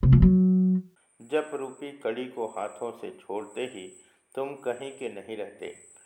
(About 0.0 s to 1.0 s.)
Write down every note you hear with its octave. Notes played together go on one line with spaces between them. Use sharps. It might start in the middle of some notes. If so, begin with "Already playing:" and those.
C3
F3
F#3